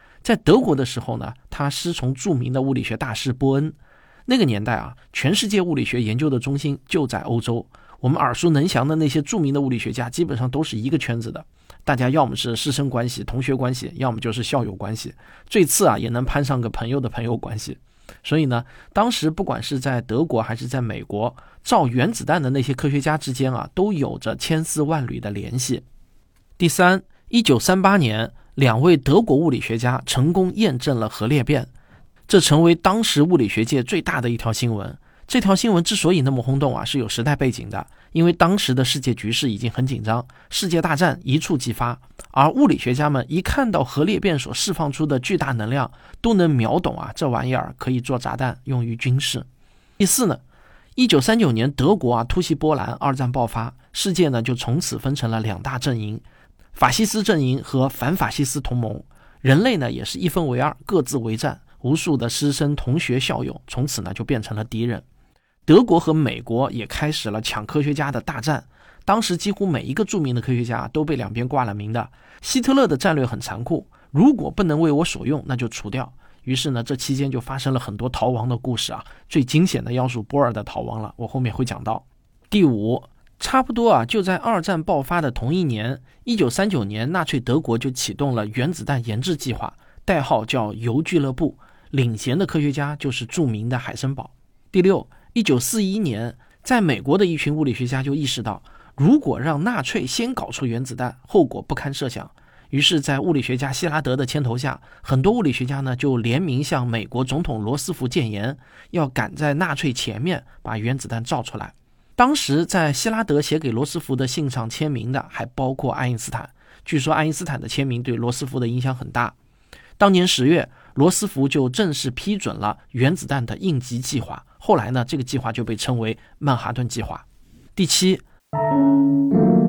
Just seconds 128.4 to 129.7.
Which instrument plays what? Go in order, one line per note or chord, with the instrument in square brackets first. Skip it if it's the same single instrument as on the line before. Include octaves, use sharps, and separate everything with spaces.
[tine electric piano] D3 [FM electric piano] E5 A5 A#5
[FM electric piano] C#4
[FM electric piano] D#3 F3 F#3 [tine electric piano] A3 A#3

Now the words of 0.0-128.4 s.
在德国的时候呢，他师从著名的物理学大师波恩。那个年代啊，全世界物理学研究的中心就在欧洲。我们耳熟能详的那些著名的物理学家，基本上都是一个圈子的。大家要么是师生关系、同学关系，要么就是校友关系，最次啊也能攀上个朋友的朋友关系。所以呢，当时不管是在德国还是在美国，造原子弹的那些科学家之间啊，都有着千丝万缕的联系。第三，一九三八年，两位德国物理学家成功验证了核裂变，这成为当时物理学界最大的一条新闻。这条新闻之所以那么轰动啊，是有时代背景的。因为当时的世界局势已经很紧张，世界大战一触即发，而物理学家们一看到核裂变所释放出的巨大能量，都能秒懂啊，这玩意儿可以做炸弹用于军事。第四呢，一九三九年德国啊突袭波兰，二战爆发，世界呢就从此分成了两大阵营，法西斯阵营和反法西斯同盟，人类呢也是一分为二，各自为战，无数的师生、同学、校友从此呢就变成了敌人。德国和美国也开始了抢科学家的大战。当时几乎每一个著名的科学家都被两边挂了名的。希特勒的战略很残酷，如果不能为我所用，那就除掉。于是呢，这期间就发生了很多逃亡的故事啊。最惊险的要数波尔的逃亡了，我后面会讲到。第五，差不多啊，就在二战爆发的同一年，一九三九年，纳粹德国就启动了原子弹研制计划，代号叫铀俱乐部，领衔的科学家就是著名的海森堡。第六。一九四一年，在美国的一群物理学家就意识到，如果让纳粹先搞出原子弹，后果不堪设想。于是，在物理学家希拉德的牵头下，很多物理学家呢就联名向美国总统罗斯福谏言，要赶在纳粹前面把原子弹造出来。当时，在希拉德写给罗斯福的信上签名的还包括爱因斯坦。据说，爱因斯坦的签名对罗斯福的影响很大。当年十月，罗斯福就正式批准了原子弹的应急计划。后来呢，这个计划就被称为曼哈顿计划。第七，